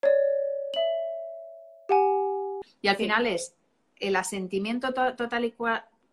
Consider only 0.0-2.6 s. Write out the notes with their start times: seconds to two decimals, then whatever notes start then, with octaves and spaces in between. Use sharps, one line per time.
0.03 C#5 D5
0.74 E5 F#7
1.89 G4 F#5 G#5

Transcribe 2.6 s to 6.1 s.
Y al final es el asentimiento total y cual.